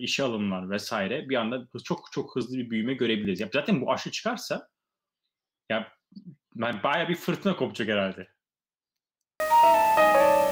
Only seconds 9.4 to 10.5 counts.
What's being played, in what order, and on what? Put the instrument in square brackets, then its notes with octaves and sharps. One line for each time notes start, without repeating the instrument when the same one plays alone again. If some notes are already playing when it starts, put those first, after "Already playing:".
Already playing: [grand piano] D#5
[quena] A#5
[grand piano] E5
[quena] A5
[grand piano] D#5 [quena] G#5 A5
[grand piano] C#5
[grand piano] D5 [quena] A5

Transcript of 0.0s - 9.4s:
işe alımlar vesaire bir anda çok çok hızlı bir büyüme görebiliriz. Ya zaten bu aşı çıkarsa ya ben bayağı bir fırtına kopacak herhalde.